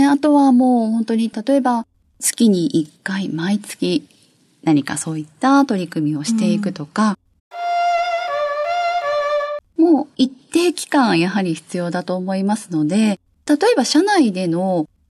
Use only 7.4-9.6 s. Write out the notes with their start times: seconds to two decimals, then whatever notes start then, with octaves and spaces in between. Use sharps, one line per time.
7.56 F5
8.30 D5
8.67 F5
9.04 D5